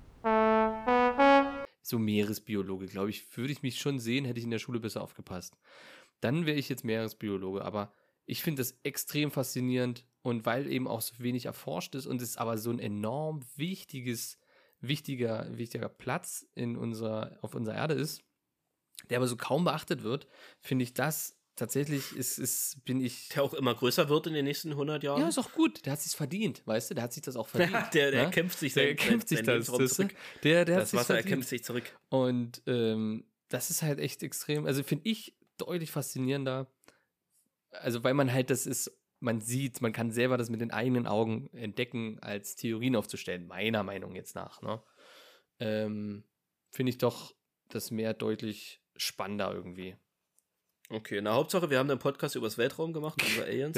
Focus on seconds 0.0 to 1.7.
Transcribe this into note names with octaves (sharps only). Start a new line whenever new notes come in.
A3
B3
C#4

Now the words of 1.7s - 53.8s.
so Meeresbiologe, glaube ich, würde ich mich schon sehen, hätte ich in der Schule besser aufgepasst. Dann wäre ich jetzt Meeresbiologe. Aber ich finde das extrem faszinierend und weil eben auch so wenig erforscht ist und es aber so ein enorm wichtiges, wichtiger, wichtiger Platz in unserer, auf unserer Erde ist, der aber so kaum beachtet wird, finde ich das tatsächlich ist, ist, bin ich. Der auch immer größer wird in den nächsten 100 Jahren. Ja, ist auch gut. Der hat sich's verdient, weißt du? Der hat sich das auch verdient. der, der ne? kämpft sich der sein, kämpft sich sein das. Lebensraum das zurück. der, der hat Das sich's Wasser verdient. erkämpft sich zurück. Und ähm, das ist halt echt extrem, also finde ich deutlich faszinierender. Also weil man halt das ist, man sieht, man kann selber das mit den eigenen Augen entdecken, als Theorien aufzustellen, meiner Meinung jetzt nach. Ne? Ähm, finde ich doch das Meer deutlich spannender irgendwie. Okay, na Hauptsache, wir haben einen Podcast übers Weltraum gemacht, über Aliens.